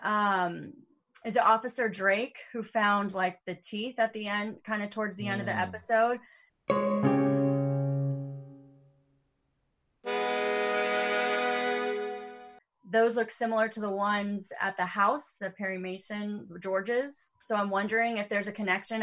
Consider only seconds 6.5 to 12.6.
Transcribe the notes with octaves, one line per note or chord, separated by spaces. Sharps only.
G#3 C#5
C#3 C#4 G4
G#3 B3